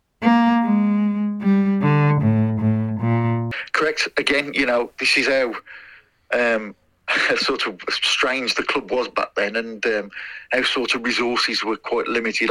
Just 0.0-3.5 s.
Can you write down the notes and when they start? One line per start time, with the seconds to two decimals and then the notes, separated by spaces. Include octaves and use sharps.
0.22 A#3
0.62 G#3
1.41 G3
1.82 D3
2.21 A2
2.61 A2
3.00 A#2